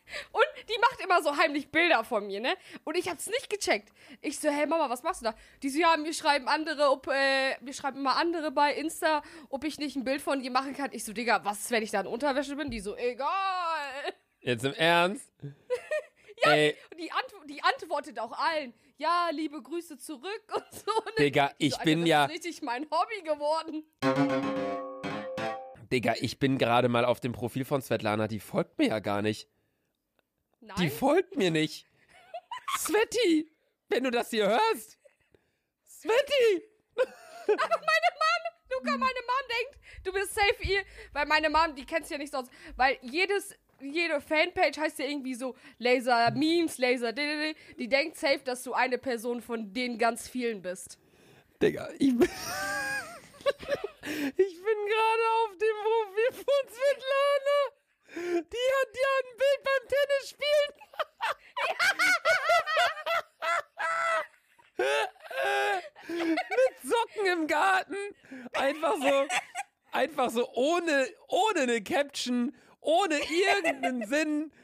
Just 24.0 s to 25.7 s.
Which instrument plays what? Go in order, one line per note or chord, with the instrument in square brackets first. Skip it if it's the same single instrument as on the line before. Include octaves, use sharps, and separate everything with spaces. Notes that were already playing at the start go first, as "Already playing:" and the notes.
[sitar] C3
C#3
C3
G#2
G2
G2
G#2
A2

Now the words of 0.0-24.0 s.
Und die macht immer so heimlich Bilder von mir, ne? Und ich hab's nicht gecheckt. Ich so, hey Mama, was machst du da? Die so, ja, mir schreiben andere, ob, äh, mir schreiben immer andere bei Insta, ob ich nicht ein Bild von dir machen kann. Ich so, Digga, was, wenn ich da in Unterwäsche bin? Die so, egal. Jetzt im Ernst? Ey, Und die, Antw die antwortet auch allen. Ja, liebe Grüße zurück und so. Ne? Digga, ich so, Alter, bin das ja- ist richtig mein Hobby geworden.